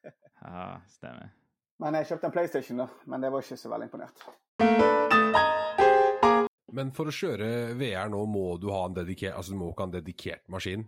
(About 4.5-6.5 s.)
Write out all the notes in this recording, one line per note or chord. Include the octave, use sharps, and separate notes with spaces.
A3 A#3
D4 A4 B4
A3 D#6 A6 E7
D#5 A#5 G#6
G4 G#4 C5
A#3 G#4 A#5 D6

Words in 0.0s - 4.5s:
Ja, stemmer. Men jeg kjøpte en PlayStation, da, men det var ikke så veldig imponert.